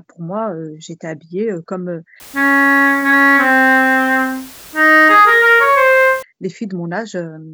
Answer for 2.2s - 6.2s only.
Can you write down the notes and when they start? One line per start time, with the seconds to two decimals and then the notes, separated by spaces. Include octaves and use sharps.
2.36 C#4
3.04 C#4
3.39 C4
4.76 D#4
5.09 G#4
5.27 A#4
5.43 A#4
5.61 C#5
5.77 C5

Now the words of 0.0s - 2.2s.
Pour moi, j'étais habillée comme